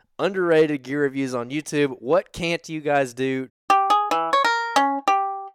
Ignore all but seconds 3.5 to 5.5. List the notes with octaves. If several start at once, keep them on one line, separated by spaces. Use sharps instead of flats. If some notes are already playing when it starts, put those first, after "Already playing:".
G4
G#4
E3
C#5
A#4
C#4
G4